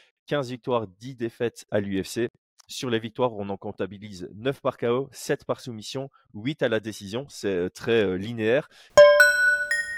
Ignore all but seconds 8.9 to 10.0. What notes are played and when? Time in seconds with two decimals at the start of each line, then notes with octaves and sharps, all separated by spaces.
8.97 D5
9.20 F#6
9.71 A#6